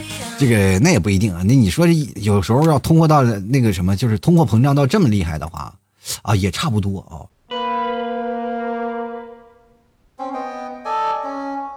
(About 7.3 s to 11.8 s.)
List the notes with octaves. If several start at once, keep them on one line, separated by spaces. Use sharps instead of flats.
A#3 B4
C4 C#4
B3 D#5 G5
A4 D5 D#5 G#5
C#4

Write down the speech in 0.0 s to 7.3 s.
这个那也不一定啊。那你说有时候要通货到那个什么，就是通货膨胀到这么厉害的话，啊，也差不多啊。